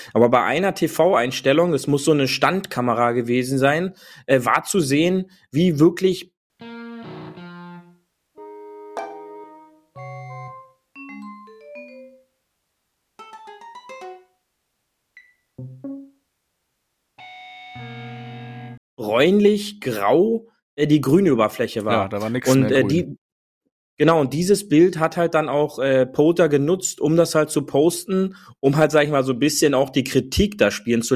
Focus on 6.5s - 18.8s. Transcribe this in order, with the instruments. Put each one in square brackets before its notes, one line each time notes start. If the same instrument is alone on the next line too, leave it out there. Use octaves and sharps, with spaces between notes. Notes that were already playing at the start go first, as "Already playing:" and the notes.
[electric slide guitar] A#3
D#3 F#3 A3
F3
[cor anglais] D#4 [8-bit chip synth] G#4
[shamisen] E3 G5
[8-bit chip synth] C3 F#5 C7 [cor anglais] C#5
[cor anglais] C5
[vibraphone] C#4
G#3
C6
A4
D5
B3
C5
[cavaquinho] A4
A5
G#4
A#5
B5
C5
F#4
[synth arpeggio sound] B6
C3
C#4
[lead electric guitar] C#3 F#5
[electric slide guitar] B2 A#3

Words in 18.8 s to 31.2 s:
bräunlich grau äh, die grüne Oberfläche war. Ja, da war nichts Und mehr äh, die, Genau, und dieses Bild hat halt dann auch äh, Poter genutzt, um das halt zu posten, um halt, sag ich mal, so ein bisschen auch die Kritik da spielen zu